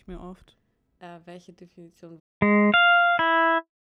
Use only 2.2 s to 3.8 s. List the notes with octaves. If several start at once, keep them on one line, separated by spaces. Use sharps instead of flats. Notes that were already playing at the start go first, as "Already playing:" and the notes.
G#3
F5
E4